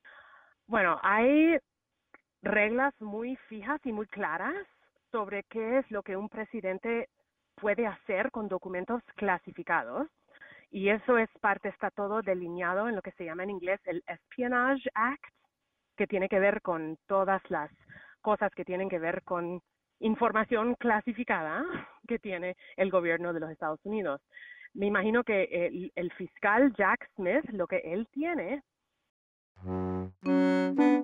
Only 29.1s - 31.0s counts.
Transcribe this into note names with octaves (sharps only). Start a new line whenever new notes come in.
F#2
F#3 C#4
B3 D4